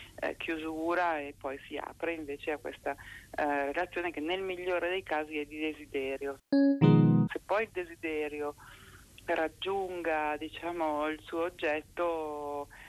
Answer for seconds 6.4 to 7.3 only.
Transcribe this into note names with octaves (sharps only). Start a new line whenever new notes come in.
C#4
B2 D#3 F3 G#3 B3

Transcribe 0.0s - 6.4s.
eh, chiusura e poi si apre invece a questa eh, relazione che nel migliore dei casi è di desiderio.